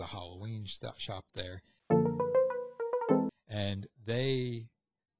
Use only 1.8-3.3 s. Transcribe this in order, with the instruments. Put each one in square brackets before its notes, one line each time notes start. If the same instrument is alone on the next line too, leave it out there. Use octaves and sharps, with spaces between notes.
[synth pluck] F#2 D3 F3 A#3 A4
A#4
B4
C5
B4
A#4
B4
A#4
E3 G#3 C4 A4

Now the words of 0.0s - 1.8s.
a halloween shop there